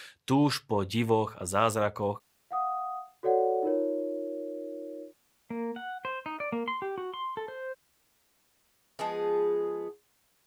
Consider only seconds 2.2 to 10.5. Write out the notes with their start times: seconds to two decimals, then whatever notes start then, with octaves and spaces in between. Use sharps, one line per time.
2.51 F5 F#5 D#6
3.23 F#4 A4 C#5 D5 F#5
3.63 D#4 F4 A#4 C#5
5.50 A#3
5.76 F#5
6.05 C5
6.26 D#4
6.40 D5
6.52 A#3
6.68 C6
6.82 G4
6.98 F#4
7.14 C6
7.37 A4
7.48 C5
8.99 F3 G#3 B3 G#4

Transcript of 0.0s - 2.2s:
Túž po divoch a zázrakoch